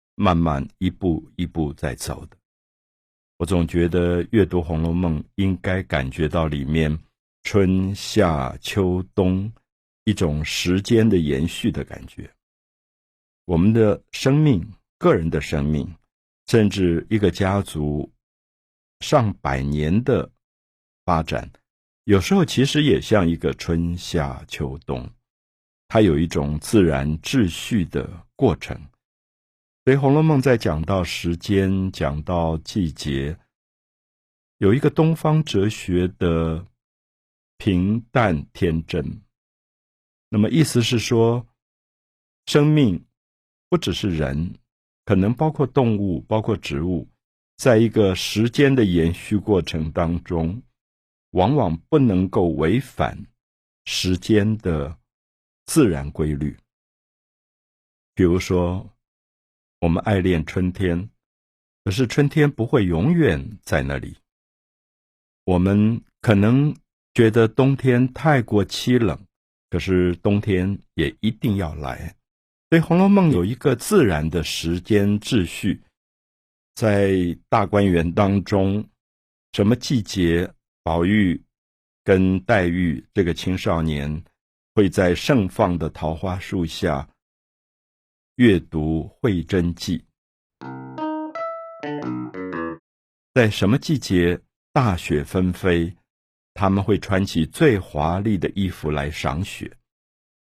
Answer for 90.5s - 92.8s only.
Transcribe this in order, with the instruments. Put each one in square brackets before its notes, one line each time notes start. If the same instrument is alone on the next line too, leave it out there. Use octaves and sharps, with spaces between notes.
[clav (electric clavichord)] C2
D#4
E5
D3
B1
F#2
E2